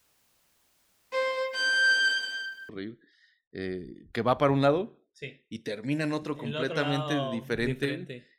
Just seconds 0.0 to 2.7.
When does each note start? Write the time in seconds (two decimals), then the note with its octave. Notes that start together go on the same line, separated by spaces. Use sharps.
1.13 C5
1.55 G6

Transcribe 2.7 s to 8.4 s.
reír, eh, que va para un lado Sí. y termina en otro El otro completamente lado, diferente,